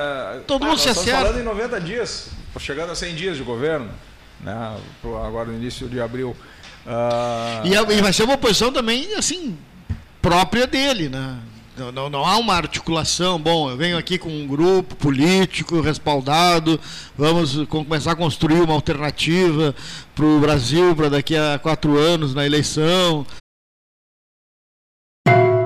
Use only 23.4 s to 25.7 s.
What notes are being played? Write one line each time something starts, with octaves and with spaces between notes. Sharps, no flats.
A#2 E4 F#4 F5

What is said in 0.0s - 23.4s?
Todo ah, mundo nós se estamos acerta. falando em 90 dias, chegando a 100 dias de governo, né, agora no início de abril. Ah, E, e vai ser uma oposição também, assim, própria dele, né? Não, não, não há uma articulação. Bom, eu venho aqui com um grupo político respaldado, vamos com- começar a construir uma alternativa para o Brasil para daqui a quatro anos na eleição.